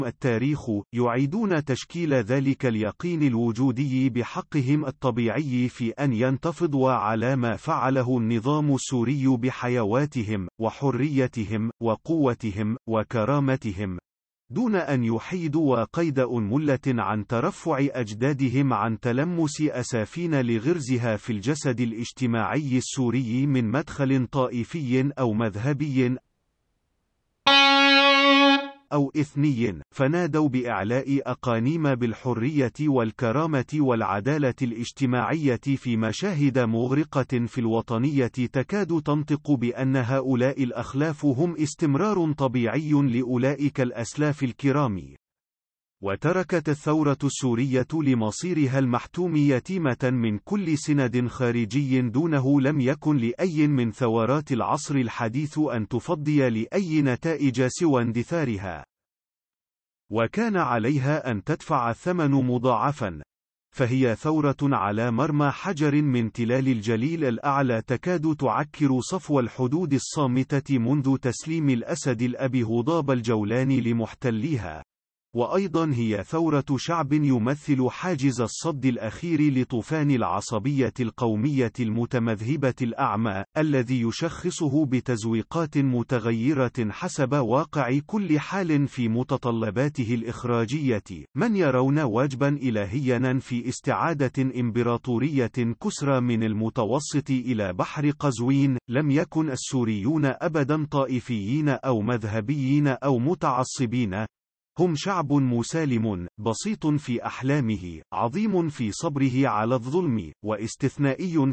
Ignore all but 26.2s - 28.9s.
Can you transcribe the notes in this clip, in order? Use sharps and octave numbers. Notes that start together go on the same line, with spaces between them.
C#4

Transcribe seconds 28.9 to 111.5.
أو إثني، فنادوا بإعلاء أقانيم بالحرية والكرامة والعدالة الاجتماعية في مشاهد مغرقة في الوطنية تكاد تنطق بأن هؤلاء الأخلاف هم استمرار طبيعي لأولئك الأسلاف الكرام. وتركت الثورة السورية لمصيرها المحتوم يتيمة من كل سند خارجي دونه لم يكن لأي من ثورات العصر الحديث أن تفضي لأي نتائج سوى اندثارها. وكان عليها أن تدفع الثمن مضاعفا. فهي ثورة على مرمى حجر من تلال الجليل الأعلى تكاد تعكر صفو الحدود الصامتة منذ تسليم الأسد الأبي هضاب الجولاني لمحتليها. وأيضا هي ثورة شعب يمثل حاجز الصد الأخير لطوفان العصبية القومية المتمذهبة الأعمى، الذي يشخصه بتزويقات متغيرة حسب واقع كل حال في متطلباته الإخراجية، من يرون واجبا إلهيا في استعادة إمبراطورية كسرى من المتوسط إلى بحر قزوين، لم يكن السوريون أبدا طائفيين أو مذهبيين أو متعصبين، هم شعب مسالم، بسيط في أحلامه، عظيم في صبره على الظلم، واستثنائي